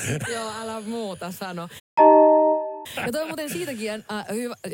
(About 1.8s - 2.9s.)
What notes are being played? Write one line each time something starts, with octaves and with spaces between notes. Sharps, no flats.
D#4 G4 D#5 A5 A#5